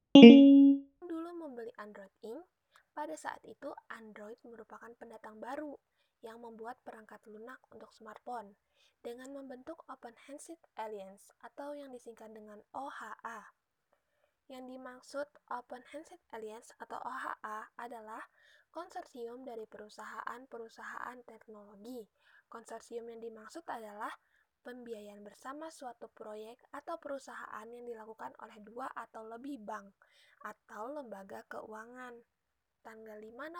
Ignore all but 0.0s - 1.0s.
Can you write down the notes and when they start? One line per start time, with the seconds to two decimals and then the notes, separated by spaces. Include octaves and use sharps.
0.15 C#4
0.22 A#3
0.30 C#4